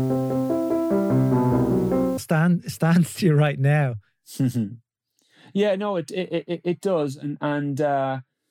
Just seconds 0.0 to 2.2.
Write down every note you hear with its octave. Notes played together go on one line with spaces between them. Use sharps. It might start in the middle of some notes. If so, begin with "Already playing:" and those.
Already playing: C3
C4
C4
E4
E4
G3
C3
B2
C2
F#3
C4